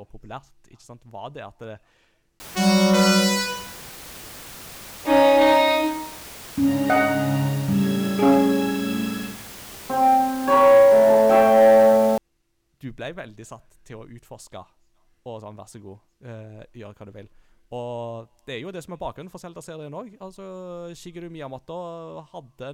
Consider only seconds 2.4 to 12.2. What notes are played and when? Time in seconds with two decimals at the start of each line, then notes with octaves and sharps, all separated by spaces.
2.56 F#3 G3 F#4
2.93 B4
5.06 C#4 D#4
5.38 D#4
6.58 G#2 C#3 C#4 D4 A#5
6.90 D#5 F#5
7.68 A2 G3 E6 G#6
8.19 C#4 G#4
9.89 C4
10.48 A#4 B4 C#5
10.91 A3
11.07 A5
11.29 C#5 E5 G5